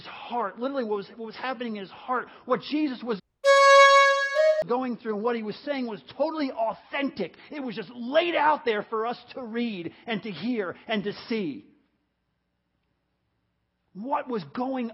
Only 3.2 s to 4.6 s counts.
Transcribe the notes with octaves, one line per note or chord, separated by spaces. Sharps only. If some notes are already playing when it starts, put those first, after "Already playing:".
C#5
D5
D#5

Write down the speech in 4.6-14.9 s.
going through and what he was saying was totally authentic. It was just laid out there for us to read and to hear and to see. What was going